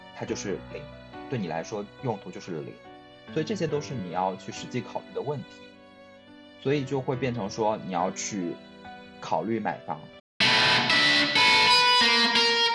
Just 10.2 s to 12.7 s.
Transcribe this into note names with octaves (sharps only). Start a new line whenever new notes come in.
B2 A3
D4 E5
A4 B4
B4
A#3
A#4